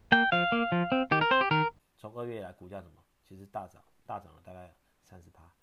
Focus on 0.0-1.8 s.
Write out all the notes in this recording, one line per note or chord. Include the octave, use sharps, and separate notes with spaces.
A#3 G5
F3 F5
A#3
F3
C4
D#3 G4
A#4
C4 C5
G4
D#3 A#4